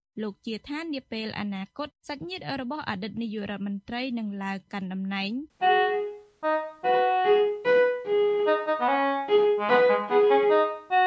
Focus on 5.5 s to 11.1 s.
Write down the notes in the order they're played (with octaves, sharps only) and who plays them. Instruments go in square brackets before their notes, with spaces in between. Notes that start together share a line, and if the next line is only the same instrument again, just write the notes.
[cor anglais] F#4 [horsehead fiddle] G#4
[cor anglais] D#4
[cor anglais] F#4 [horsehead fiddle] B4
[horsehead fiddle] G#4
B4
G#4
[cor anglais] D#4
D#4
B3
C#4
[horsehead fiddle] G#4
[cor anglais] G#3
[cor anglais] B3 [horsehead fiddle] B4
[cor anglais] G#3
[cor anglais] B3 [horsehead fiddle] G#4
[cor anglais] C#4
D#4
F#4